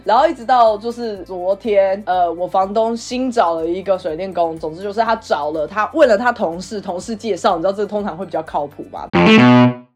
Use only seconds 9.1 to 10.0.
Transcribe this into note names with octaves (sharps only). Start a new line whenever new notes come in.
F2
A3
B2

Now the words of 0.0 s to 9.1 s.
然后一直到就是昨天，呃，我房东新找了一个水电工，总之就是他找了，他问了他同事，同事介绍，你知道这个通常会比较靠谱吧？